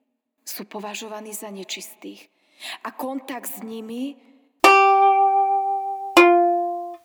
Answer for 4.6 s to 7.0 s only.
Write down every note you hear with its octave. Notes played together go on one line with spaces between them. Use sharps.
G4
F4